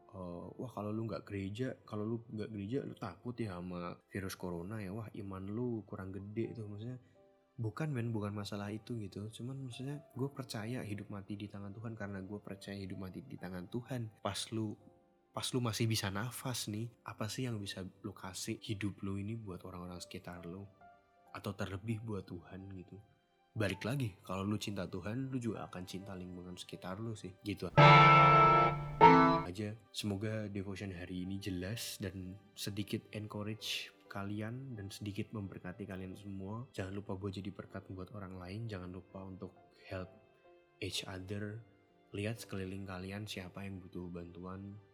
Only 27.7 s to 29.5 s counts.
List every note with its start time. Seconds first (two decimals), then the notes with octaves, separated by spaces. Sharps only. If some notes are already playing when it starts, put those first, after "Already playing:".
27.78 F2 A#2 D3 E3 E6
29.01 E3 C4 A4 A#5